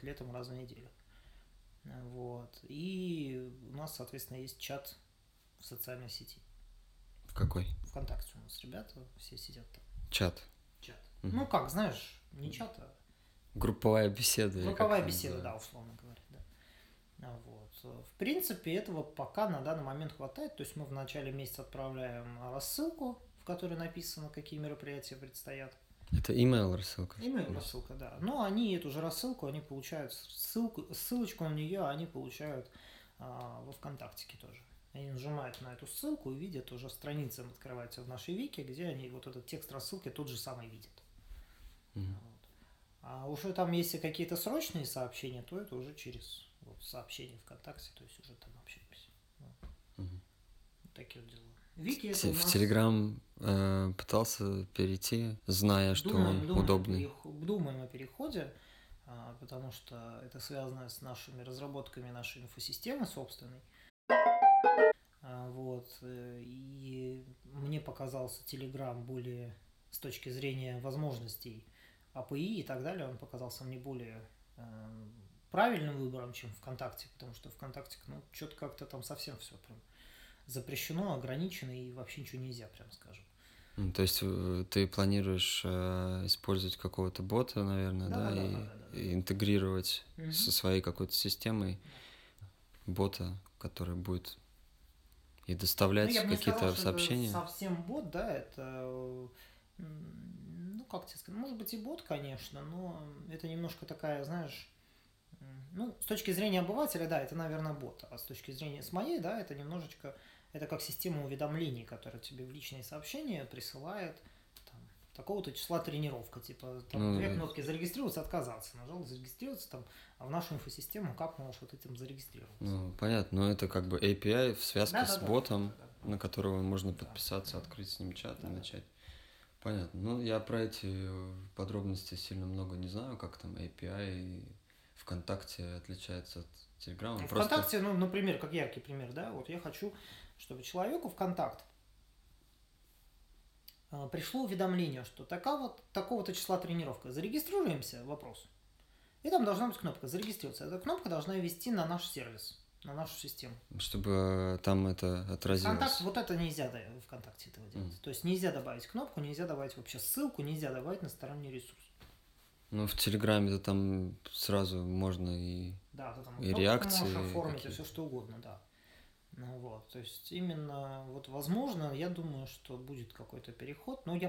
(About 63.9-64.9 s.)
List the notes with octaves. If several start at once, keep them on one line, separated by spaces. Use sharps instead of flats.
C5 D#5 E5 B5
F5
G5
B4 G#5
A4 A#4 D#5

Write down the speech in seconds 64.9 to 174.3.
А, вот. Э, и мне показался Telegram более с точки зрения возможностей API и так далее, он показался мне более э, правильным выбором, чем ВКонтакте, потому что ВКонтакте, ну, что-то как-то там совсем все прям запрещено, ограничено и вообще ничего нельзя, прям скажем. То есть э, ты планируешь э, использовать какого-то бота, наверное, да, да, да, и, да, да, да. и интегрировать угу. со своей какой-то системой бота, который будет и доставлять ну, какие-то сообщения? Это совсем бот, да, это, ну, как тебе сказать, может быть и бот, конечно, но это немножко такая, знаешь, ну, с точки зрения обывателя, да, это, наверное, бот, а с точки зрения, с моей, да, это немножечко, это как система уведомлений, которая тебе в личные сообщения присылает, такого-то числа тренировка, типа там ну, две кнопки зарегистрироваться, отказаться, нажал зарегистрироваться там, а в нашу инфосистему как можешь вот этим зарегистрироваться. Ну, понятно, но это как бы API в связке да, с да, ботом, да, да, да. на которого можно подписаться, да. открыть с ним чат да, и начать. Понятно. Ну, я про эти подробности сильно много не знаю, как там API ВКонтакте отличается от Телеграма. Ну, ВКонтакте, Просто... ну, например, как яркий пример, да, вот я хочу, чтобы человеку ВКонтакт а, пришло уведомление, что такого, такого-то числа тренировка. Зарегистрируемся? Вопрос. И там должна быть кнопка «Зарегистрироваться». Эта кнопка должна вести на наш сервис, на нашу систему. Чтобы там это отразилось. Контакт, вот это нельзя в ВКонтакте этого делать. Mm. То есть нельзя добавить кнопку, нельзя добавить вообще ссылку, нельзя добавить на сторонний ресурс. Ну, в Телеграме-то там сразу можно и, да, ты там и реакции. Можешь оформить и все что угодно, да. Ну, вот, то есть именно, вот возможно, я думаю, что будет какой-то переход, но я